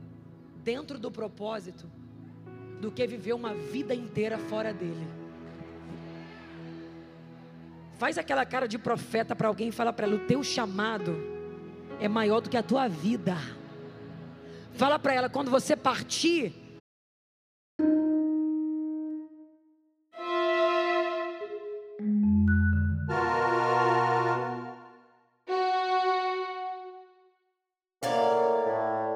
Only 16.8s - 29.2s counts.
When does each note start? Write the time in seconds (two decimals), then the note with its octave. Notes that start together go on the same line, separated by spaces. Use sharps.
17.79 D#4
20.18 F4 E5
21.41 G#4
21.99 G#3
22.23 F2
22.48 F#6
22.73 D3
23.09 B2 F4 F#4 A#4 A5 F6
25.48 F#4
28.03 A2 F#3 A#3 C#5 D5 F5
28.65 A2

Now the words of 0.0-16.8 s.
dentro do propósito do que viver uma vida inteira fora dele. Faz aquela cara de profeta para alguém e fala para ela: o teu chamado é maior do que a tua vida. Fala para ela: quando você partir,